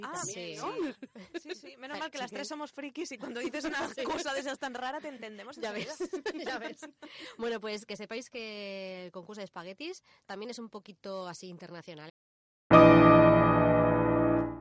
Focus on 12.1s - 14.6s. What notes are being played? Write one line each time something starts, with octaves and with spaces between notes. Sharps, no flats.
A#1 E3 D4 D#5 D6 D#6